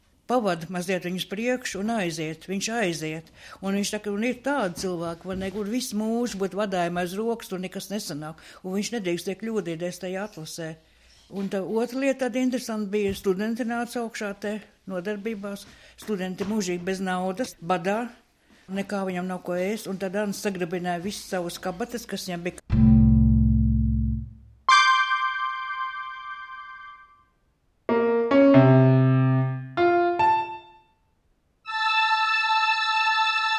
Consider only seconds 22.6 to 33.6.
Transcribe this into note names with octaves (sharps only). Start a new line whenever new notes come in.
C2 A2
C6 D6 G6
A#3
C#4
C3
F4
A5
A5 E6